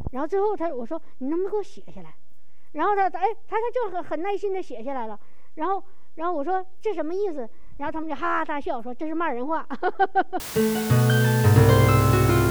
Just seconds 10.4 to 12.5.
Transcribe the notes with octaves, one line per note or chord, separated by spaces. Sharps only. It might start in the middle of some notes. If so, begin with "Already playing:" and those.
A3
F#5
B2
G6
A5
G#2
C2
C5
E6
F#4
F4